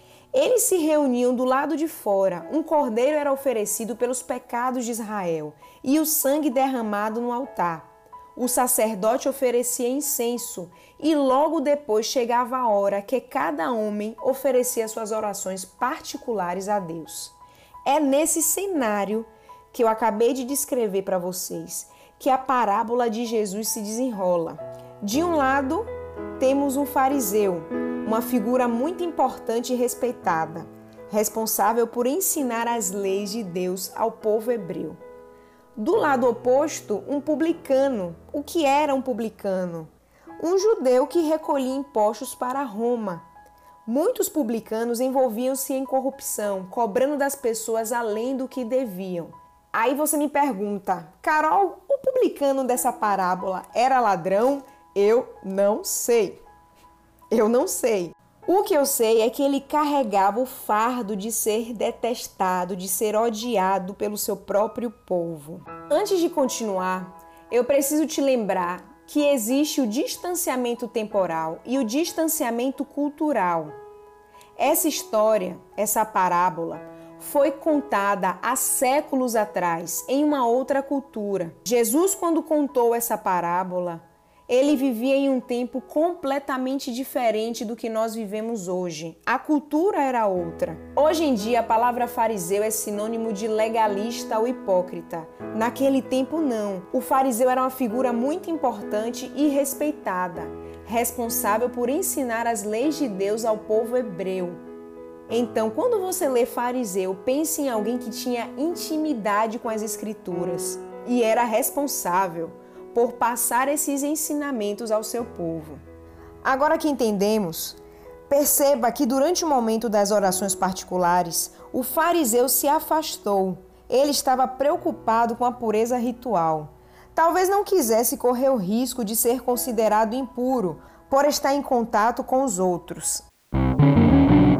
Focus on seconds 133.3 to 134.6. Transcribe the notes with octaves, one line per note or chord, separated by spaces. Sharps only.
C2
D3 C#4
F#2 D3 A#3
D#2 A#3 C#4
A#1 C#3 F#3 D4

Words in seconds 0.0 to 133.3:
Eles se reuniam do lado de fora, um cordeiro era oferecido pelos pecados de Israel e o sangue derramado no altar o sacerdote oferecia incenso e logo depois chegava a hora que cada homem oferecia suas orações particulares a Deus. É nesse cenário que eu acabei de descrever para vocês que a parábola de Jesus se desenrola. De um lado, temos um fariseu, uma figura muito importante e respeitada, responsável por ensinar as leis de Deus ao povo hebreu. Do lado oposto, um publicano. O que era um publicano? Um judeu que recolhia impostos para Roma. Muitos publicanos envolviam-se em corrupção, cobrando das pessoas além do que deviam. Aí você me pergunta, Carol, o publicano dessa parábola era ladrão? Eu não sei. Eu não sei. O que eu sei é que ele carregava o fardo de ser detestado, de ser odiado pelo seu próprio povo. Antes de continuar, eu preciso te lembrar que existe o distanciamento temporal e o distanciamento cultural. Essa história, essa parábola, foi contada há séculos atrás em uma outra cultura. Jesus, quando contou essa parábola, ele vivia em um tempo completamente diferente do que nós vivemos hoje. A cultura era outra. Hoje em dia, a palavra fariseu é sinônimo de legalista ou hipócrita. Naquele tempo, não. O fariseu era uma figura muito importante e respeitada, responsável por ensinar as leis de Deus ao povo hebreu. Então, quando você lê fariseu, pense em alguém que tinha intimidade com as escrituras e era responsável por passar esses ensinamentos ao seu povo. Agora que entendemos, perceba que durante o momento das orações particulares, o fariseu se afastou. Ele estava preocupado com a pureza ritual. Talvez não quisesse correr o risco de ser considerado impuro por estar em contato com os outros.